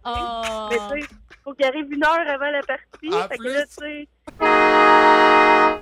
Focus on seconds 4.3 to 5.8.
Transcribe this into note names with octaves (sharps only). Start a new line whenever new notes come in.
F#3 A#3 D#4 G#4